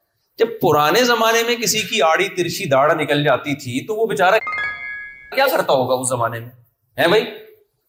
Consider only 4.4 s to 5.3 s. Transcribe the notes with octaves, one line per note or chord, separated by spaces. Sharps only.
C7
D#6
C7
G#6
C#7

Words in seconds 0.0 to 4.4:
جب پرانے زمانے میں کسی کی آڑی ترشی داڑھ نکل جاتی تھی تو وہ بےچارا